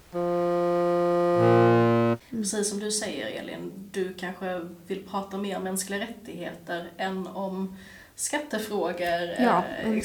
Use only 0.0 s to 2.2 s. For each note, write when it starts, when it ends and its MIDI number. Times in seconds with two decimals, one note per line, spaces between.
0.14 1.90 53
1.37 2.13 46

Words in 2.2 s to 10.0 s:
Precis som du säger Elin, du kanske vill prata mer om mänskliga rättigheter än om skattefrågor Ja, eh, exempelvis.